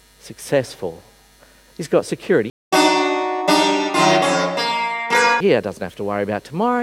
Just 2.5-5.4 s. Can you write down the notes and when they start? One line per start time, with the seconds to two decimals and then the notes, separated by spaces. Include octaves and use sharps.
2.72 D4 D#4 F#4
3.48 G3 D4 D#4
3.94 F#2 D#3 F4
4.22 F2 C#4
4.57 A#3
5.10 A#3 A4 B4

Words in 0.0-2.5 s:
successful. He's got security.